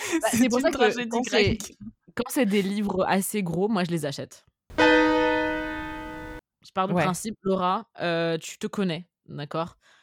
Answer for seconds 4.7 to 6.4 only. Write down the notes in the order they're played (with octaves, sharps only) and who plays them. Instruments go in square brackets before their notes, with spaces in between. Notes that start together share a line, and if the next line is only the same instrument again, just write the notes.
[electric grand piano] D#4 B4 D#5 A5